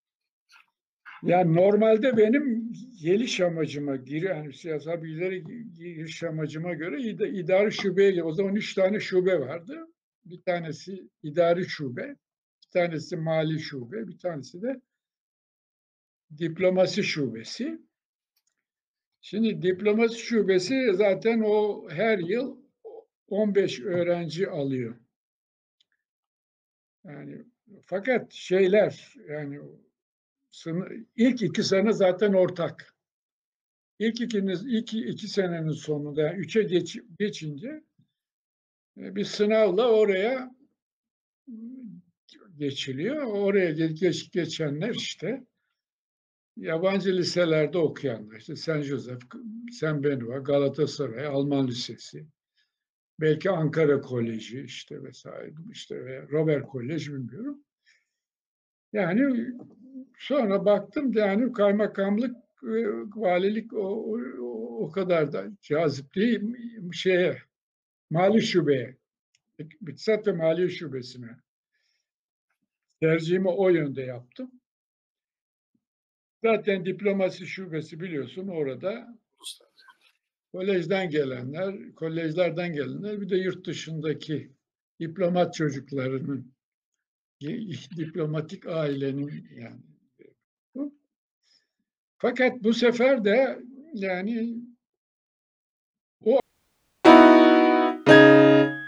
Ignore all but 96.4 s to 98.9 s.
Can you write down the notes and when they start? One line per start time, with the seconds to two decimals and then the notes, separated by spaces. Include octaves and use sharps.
97.05 B3 D#4 E4 F#4
98.06 C#3 D#4 G#6